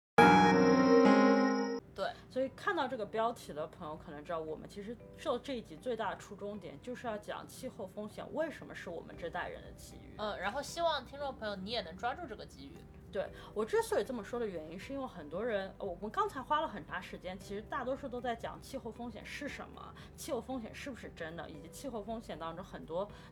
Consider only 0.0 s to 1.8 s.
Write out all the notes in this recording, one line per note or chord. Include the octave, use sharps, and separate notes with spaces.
B1 E2 G2 A#4 G#5
C4 C#4
G#3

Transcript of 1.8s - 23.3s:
对，所以看到这个标题的朋友可能知道，我们其实受这一集最大的初衷点就是要讲气候风险为什么是我们这代人的机遇。嗯，然后希望听众朋友你也能抓住这个机遇。对我之所以这么说的原因，是因为很多人，我们刚才花了很长时间，其实大多数都在讲气候风险是什么，气候风险是不是真的，以及气候风险当中很多